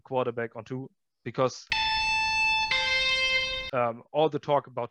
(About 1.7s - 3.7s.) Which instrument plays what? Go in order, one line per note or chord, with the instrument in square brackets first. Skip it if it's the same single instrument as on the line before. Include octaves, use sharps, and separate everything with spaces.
[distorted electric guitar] A5
C5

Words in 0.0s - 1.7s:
quarterback on two because